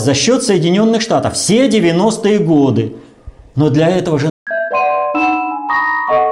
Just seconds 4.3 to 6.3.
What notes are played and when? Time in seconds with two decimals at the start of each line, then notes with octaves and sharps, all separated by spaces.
4.47 E5 G6 G#6
4.71 B4 D5 F#5 C6 D#7
5.14 D4 D#4 F#5 B5 E6 E7
5.51 G#5
5.69 A#5 B5 C#6 D#6 A#6
6.07 A4 D#5 F#5 C#6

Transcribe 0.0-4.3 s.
за счет Соединенных Штатов все 90-е годы. Но для этого же